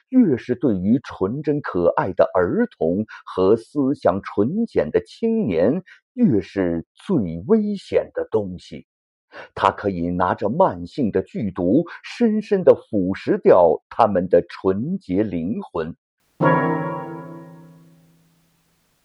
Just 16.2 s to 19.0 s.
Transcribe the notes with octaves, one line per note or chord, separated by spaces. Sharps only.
D3 E3 C4 E4 A#4 C#5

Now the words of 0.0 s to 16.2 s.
越是对于纯真可爱的儿童和思想纯简的青年，越是最危险的东西。它可以拿着慢性的剧毒，深深的腐蚀掉他们的纯洁灵魂，